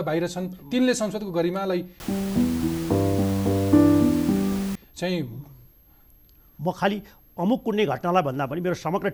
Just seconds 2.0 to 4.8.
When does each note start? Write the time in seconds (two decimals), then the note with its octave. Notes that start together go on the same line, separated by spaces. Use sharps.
2.08 G3
2.36 E2
2.63 E3
2.90 G2
3.18 G3
3.46 G2
3.73 E3 D4
4.01 E2
4.29 G3